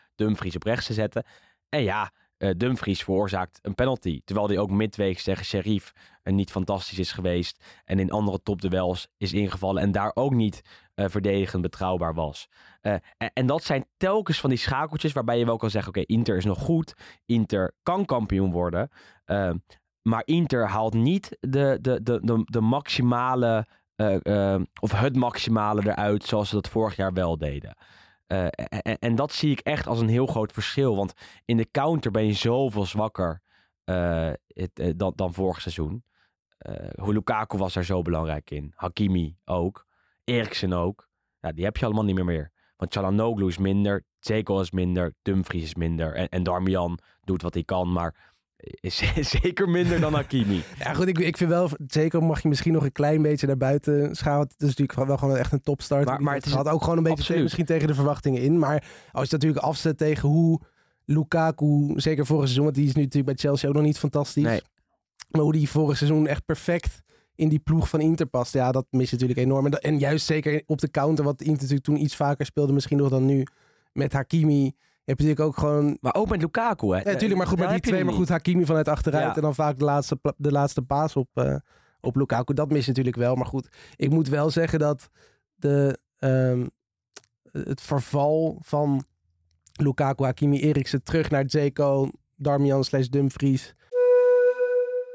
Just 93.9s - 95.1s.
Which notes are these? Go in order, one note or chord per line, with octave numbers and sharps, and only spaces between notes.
B4